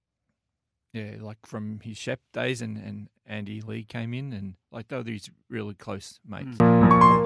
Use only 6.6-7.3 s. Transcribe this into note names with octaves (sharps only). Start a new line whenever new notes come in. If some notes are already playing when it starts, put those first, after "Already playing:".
Already playing: A#2 F3 A#3
A#2 F3 A#3
C#6
C6
A#3